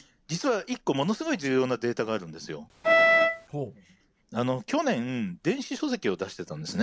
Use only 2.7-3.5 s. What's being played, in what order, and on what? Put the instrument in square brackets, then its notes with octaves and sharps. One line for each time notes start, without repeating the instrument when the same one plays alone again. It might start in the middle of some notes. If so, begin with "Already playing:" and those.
[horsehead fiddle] E5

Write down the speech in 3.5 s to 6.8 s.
ほあの、去年、電子書籍を出してたんですう。